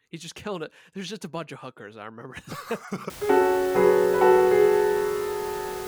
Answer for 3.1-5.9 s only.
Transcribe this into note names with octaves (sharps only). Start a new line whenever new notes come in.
G#4
C#4 F#4 A4
F#3 G#4 B4
B4
F#3 F#4 A4
G#4